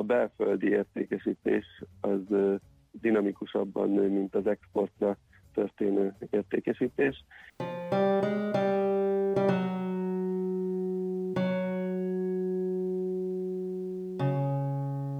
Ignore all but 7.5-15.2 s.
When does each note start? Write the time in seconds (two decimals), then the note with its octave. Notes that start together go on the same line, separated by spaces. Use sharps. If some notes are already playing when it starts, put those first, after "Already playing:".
7.60 F3
7.92 G3
8.23 G#3
8.54 G3
9.36 G3
9.49 F#3
11.36 F#3
14.19 C#3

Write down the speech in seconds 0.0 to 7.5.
belföldi értékesítés az dinamikusabban nő, mint az exportra történő értékesítés,